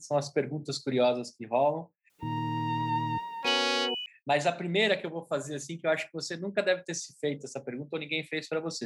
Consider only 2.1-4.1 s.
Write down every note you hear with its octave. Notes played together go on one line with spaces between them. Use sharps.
A#2 D#3 A#5
B3 C#4 F#4 A#4 D#7 F#7